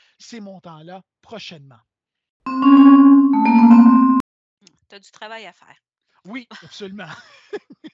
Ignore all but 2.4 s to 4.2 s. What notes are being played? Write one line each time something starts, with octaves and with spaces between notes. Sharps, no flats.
C4
C#4
C#4
A3
A#3
B3
C4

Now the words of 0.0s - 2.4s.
ces montants-là prochainement.